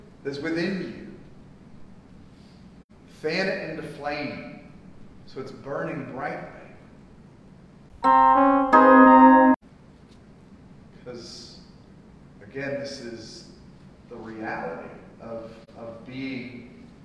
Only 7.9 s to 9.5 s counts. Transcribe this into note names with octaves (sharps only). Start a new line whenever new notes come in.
C4 A#5
C#4
C4 D#4 G#4 B4 C5
C4 A#5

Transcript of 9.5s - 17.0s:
Because, again, this is the reality of, of being